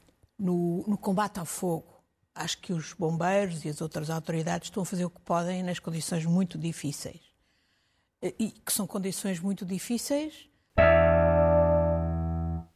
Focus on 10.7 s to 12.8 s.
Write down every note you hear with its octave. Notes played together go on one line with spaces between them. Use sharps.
E2 D4 E5 F6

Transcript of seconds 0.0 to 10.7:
no, no combate ao fogo. Acho que os bombeiros e as outras autoridades estão a fazer o que podem nas condições muito difíceis. E que são condições muito difíceis